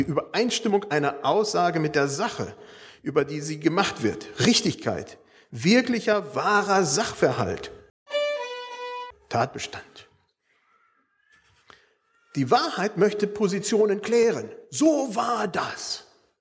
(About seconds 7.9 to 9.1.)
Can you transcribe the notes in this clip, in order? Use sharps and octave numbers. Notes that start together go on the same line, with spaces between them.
D5
B4
B4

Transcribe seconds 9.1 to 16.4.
Tatbestand. Die Wahrheit möchte Positionen klären. So war das.